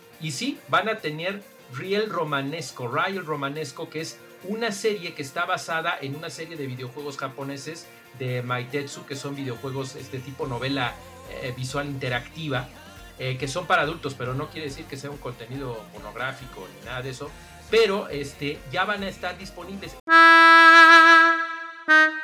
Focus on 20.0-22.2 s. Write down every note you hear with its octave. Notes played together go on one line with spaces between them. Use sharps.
E4
D#4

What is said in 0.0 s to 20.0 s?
Y sí, van a tener Real Romanesco, Real Romanesco, que es una serie que está basada en una serie de videojuegos japoneses de Maitetsu, que son videojuegos este tipo novela eh, visual interactiva, eh, que son para adultos, pero no quiere decir que sea un contenido pornográfico ni nada de eso. Pero este, ya van a estar disponibles.